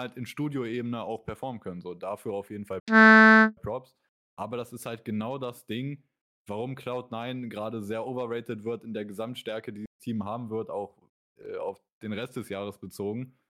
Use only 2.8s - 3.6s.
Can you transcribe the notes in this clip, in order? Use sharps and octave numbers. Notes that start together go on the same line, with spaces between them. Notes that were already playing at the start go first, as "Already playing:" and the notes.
A3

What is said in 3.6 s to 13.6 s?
Props. Aber das ist halt genau das Ding, warum Cloud9 gerade sehr overrated wird in der Gesamtstärke, die das Team haben wird, auch äh, auf den Rest des Jahres bezogen.